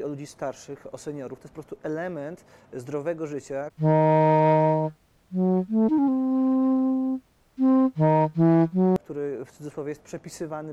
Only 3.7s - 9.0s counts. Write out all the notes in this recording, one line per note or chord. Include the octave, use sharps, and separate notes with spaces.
D#3
F#3
A3
D#4
C#4
C4
C4
D#3
E3
F#3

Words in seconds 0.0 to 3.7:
o ludzi starszych, o seniorów, to jest po prostu element zdrowego życia,